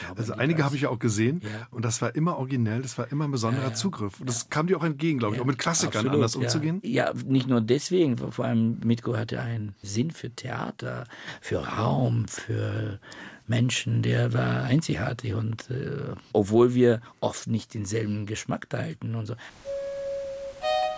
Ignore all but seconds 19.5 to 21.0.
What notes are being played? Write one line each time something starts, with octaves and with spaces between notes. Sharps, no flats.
C#5
D#5 F#5